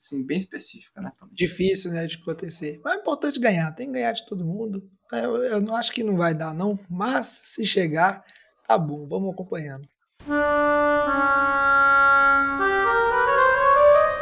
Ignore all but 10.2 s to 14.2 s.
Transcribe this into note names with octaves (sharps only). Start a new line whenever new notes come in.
D4
C#4
G4
A#4
B4
C#5
C5
C#5
D5
D#5